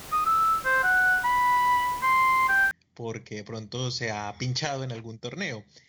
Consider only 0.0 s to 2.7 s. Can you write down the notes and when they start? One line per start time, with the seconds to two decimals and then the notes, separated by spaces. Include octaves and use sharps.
0.12 D#6
0.26 E6
0.65 C5
0.83 F#5
1.24 B5
2.03 C6
2.49 G5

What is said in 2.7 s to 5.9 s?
porque pronto se ha pinchado en algún torneo.